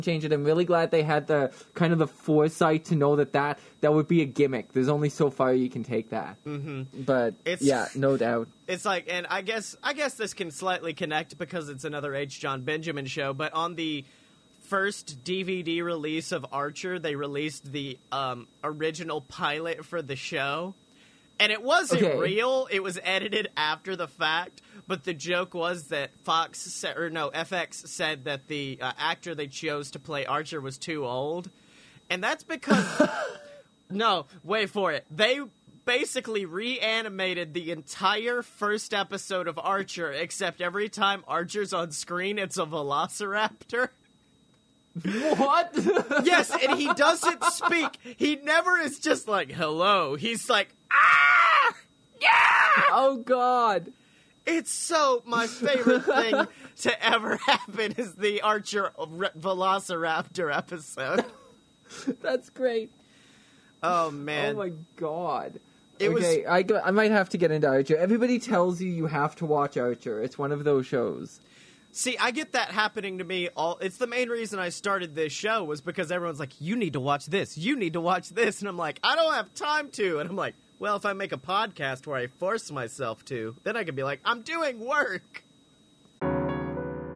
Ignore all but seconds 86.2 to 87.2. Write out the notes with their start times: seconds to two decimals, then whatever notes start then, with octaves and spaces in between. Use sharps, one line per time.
86.21 D#2 C#3 F#3 B3 C#5
86.49 C#5
86.77 B4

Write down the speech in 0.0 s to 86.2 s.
change it. I'm really glad they had the kind of the foresight to know that that, that would be a gimmick. There's only so far you can take that. Mm-hmm. But It's- yeah, no doubt. It's like, and I guess I guess this can slightly connect because it's another H. John Benjamin show. But on the first DVD release of Archer, they released the um, original pilot for the show, And it wasn't Okay. real. It was edited after the fact. But the joke was that Fox said, or no, FX said that the uh, actor they chose to play Archer was too old, and that's because no, wait for it. They basically reanimated the entire first episode of Archer, except every time Archer's on screen, it's a Velociraptor. What? Yes, and he doesn't speak. He never is just like hello. He's like ah. oh God. It's so my favorite thing to ever happen is the Archer Re- Velociraptor episode. That's great. Oh man, Oh my God. It was- okay, I I might have to get into Archer. Everybody tells you you have to watch Archer. It's one of those shows. See, I get that happening to me all it's the main reason I started this show was because everyone's like, You need to watch this, you need to watch this and I'm like, I don't have time to and I'm like, Well, if I make a podcast where I force myself to, then I can be like, I'm doing work.